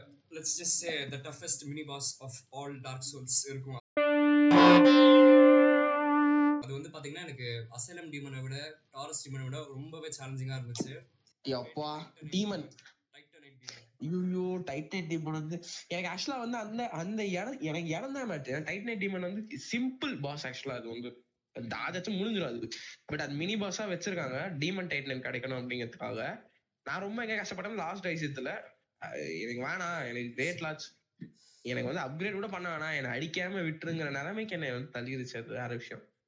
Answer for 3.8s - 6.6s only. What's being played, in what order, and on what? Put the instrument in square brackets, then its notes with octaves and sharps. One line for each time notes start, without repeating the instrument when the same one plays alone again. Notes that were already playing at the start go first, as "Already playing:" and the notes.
[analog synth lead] D4
[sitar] F2 A2 F3
C4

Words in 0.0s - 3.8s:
let's just say the toughest mini boss of all dark souls இருக்கும்.